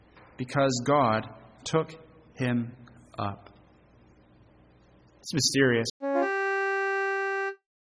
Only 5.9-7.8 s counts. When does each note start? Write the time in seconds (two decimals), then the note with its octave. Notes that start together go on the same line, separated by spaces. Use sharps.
6.02 C#4
6.15 F4
6.21 G4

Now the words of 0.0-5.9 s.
because God took him up. It's mysterious.